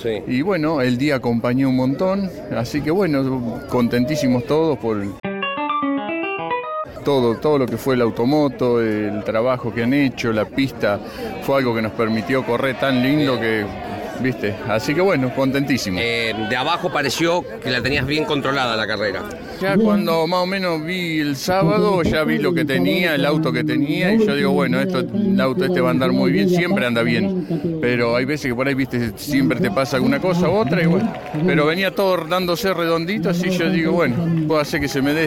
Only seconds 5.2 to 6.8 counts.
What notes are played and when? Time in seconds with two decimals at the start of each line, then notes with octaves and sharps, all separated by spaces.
5.25 G3
5.43 C#5
5.57 D4
5.69 D6
5.82 C#4
5.97 G#3
6.09 E4
6.23 G4
6.39 E3
6.51 B4
6.63 D#5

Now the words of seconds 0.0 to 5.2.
Y bueno, el día acompañó un montón, así que bueno, contentísimos todos por